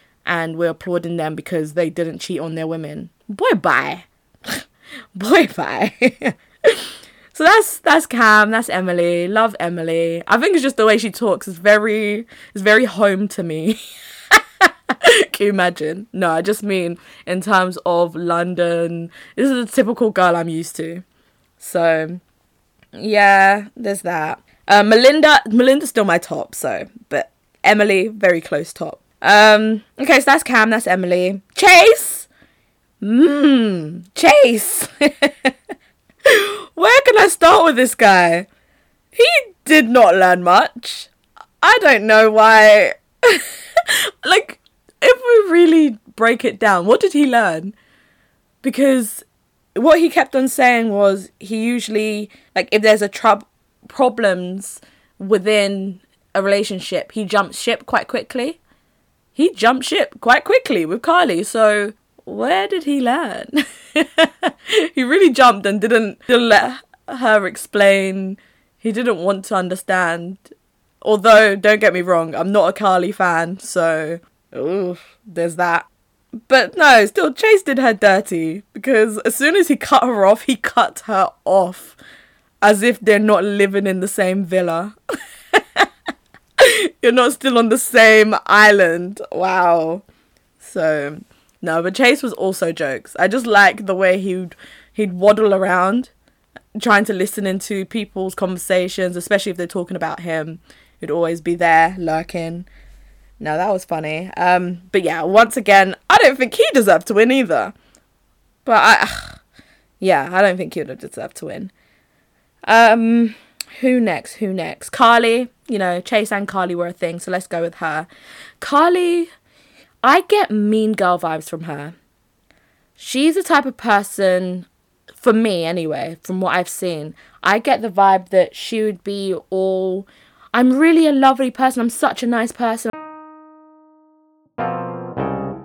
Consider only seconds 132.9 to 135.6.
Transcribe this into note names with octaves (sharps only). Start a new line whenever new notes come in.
D#4
B2 F3 A#3 C4 F4 A4
C2 C#3 G#3 A4 G5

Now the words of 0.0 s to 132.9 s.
and we're applauding them because they didn't cheat on their women. Boy, bye. Boy, bye. so that's that's Cam, that's Emily. Love Emily. I think it's just the way she talks is very it's very home to me. Can you imagine? No, I just mean in terms of London. This is a typical girl I'm used to. So yeah, there's that. Uh, Melinda, Melinda's still my top, so but Emily very close top. Um, okay, so that's Cam, that's Emily. Chase, mmm, Chase. Where can I start with this guy? He did not learn much. I don't know why. like, if we really break it down, what did he learn? Because what he kept on saying was he usually like if there's a trouble problems within a relationship, he jumps ship quite quickly. He jumped ship quite quickly with Carly. So where did he learn? he really jumped and didn't, didn't let her explain. He didn't want to understand. Although, don't get me wrong, I'm not a Carly fan, so ooh, there's that. But no, still, Chase did her dirty because as soon as he cut her off, he cut her off as if they're not living in the same villa. You're not still on the same island. Wow. So, no, but Chase was also jokes. I just like the way he'd he'd waddle around trying to listen into people's conversations, especially if they're talking about him. He'd always be there lurking no, that was funny. Um, but yeah, once again, I don't think he deserved to win either. But I, yeah, I don't think he would have deserved to win. Um, who next? Who next? Carly. You know, Chase and Carly were a thing, so let's go with her. Carly, I get mean girl vibes from her. She's the type of person, for me anyway, from what I've seen, I get the vibe that she would be all I'm really a lovely person. I'm such a nice person.